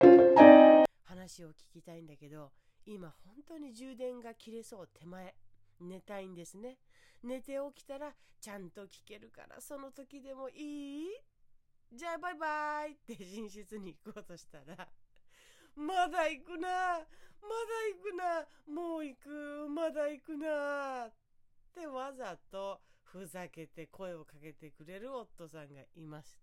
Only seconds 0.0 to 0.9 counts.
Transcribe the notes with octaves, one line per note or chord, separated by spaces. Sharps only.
C#4 F4 C5
C5
C4 D#4 D5 D#5 G#5 A#5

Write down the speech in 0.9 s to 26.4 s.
話を聞きたいんだけど今本当に充電が切れそう手前。寝たいんですね。寝て起きたらちゃんと聞けるからその時でもいい？じゃあバイバイ。って寝室に行こうとしたらまだ行くな。まだ行くな。もう行く。まだ行くな。ってわざとふざけて声をかけてくれる夫さんがいます。